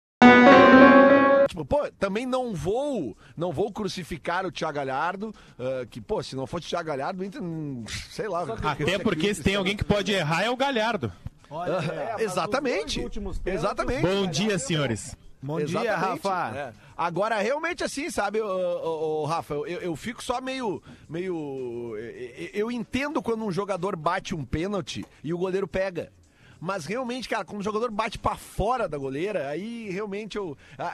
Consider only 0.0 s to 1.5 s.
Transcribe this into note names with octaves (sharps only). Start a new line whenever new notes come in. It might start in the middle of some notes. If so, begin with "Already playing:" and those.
B3
C#4
C4
C4
C#4
C#4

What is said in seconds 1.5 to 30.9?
Tipo, pô, também não vou, não vou crucificar o Thiago Galhardo, uh, que, pô, se não fosse o Thiago Galhardo, o Inter, sei lá. Até porque se tem alguém que pode errar é o Galhardo. Olha, É, exatamente. Exatamente. Bom dia, senhores. Bom dia, Exatamente, Rafa. é. Agora, realmente assim, sabe, ô, Rafa, eu, eu fico só meio. meio. eu- Eu entendo quando um jogador bate um pênalti e o goleiro pega. Mas realmente, cara, quando o jogador bate pra fora da goleira, aí realmente eu.